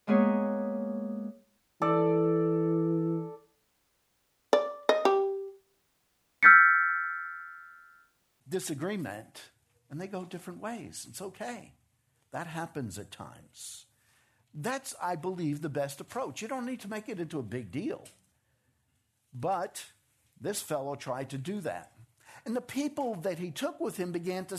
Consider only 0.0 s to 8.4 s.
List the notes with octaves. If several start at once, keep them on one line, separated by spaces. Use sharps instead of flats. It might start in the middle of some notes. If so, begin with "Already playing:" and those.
G#3 A#3 B3 G#4 C#5
E3 A4 D5
D5
D#5
G4
E6 F6 G6 A6 B6 C#7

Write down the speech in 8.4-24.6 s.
disagreement, and they go different ways. It's okay. That happens at times. That's, I believe, the best approach. You don't need to make it into a big deal. But this fellow tried to do that. And the people that he took with him began to